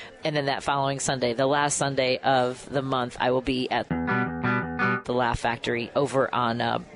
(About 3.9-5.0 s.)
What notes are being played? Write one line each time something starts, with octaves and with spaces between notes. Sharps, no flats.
E2
B2 G3 B3
E2
B2 G3 B3
E2
B2 G3 B3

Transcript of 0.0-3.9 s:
and then that following Sunday, the last Sunday of the month, I will be at